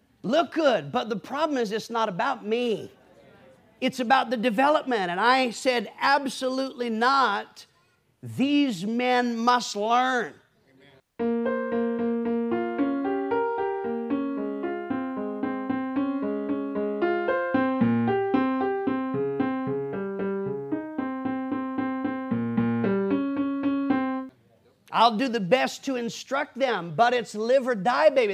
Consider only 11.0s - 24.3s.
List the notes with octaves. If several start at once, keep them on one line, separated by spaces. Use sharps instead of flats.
A#3
C5
A#3
A#3
A#3
F4
C#4
G4
A#4
G4
A#3
C#4
G#3
F4
C4
G#3
C4
C4
C#4
G#3
C#4
G#3
F4
C5
C4
A#2
G4
C4
G4
C4
C#3
C4
C#3
G3
G3
C#3
D#4
C4
C4
C4
C4
C4
A#2
A#2
G3
C#4
C#4
C#4
C4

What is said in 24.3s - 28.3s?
I'll do the best to instruct them, but it's live or die, baby.